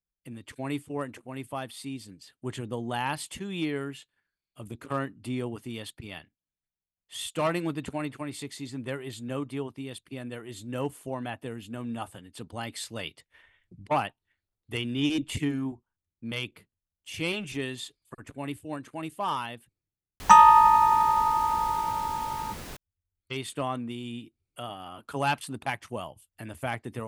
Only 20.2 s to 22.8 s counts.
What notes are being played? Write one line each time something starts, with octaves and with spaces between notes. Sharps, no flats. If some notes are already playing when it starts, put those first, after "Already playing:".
A5 A#5 D#6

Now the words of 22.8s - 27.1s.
based on the uh, collapse of the Pac 12 and the fact that there are